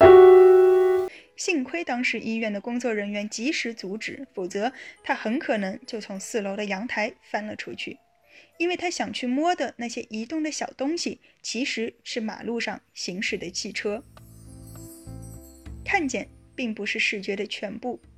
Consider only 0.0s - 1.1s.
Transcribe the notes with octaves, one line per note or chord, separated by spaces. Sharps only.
F#4 G4 E5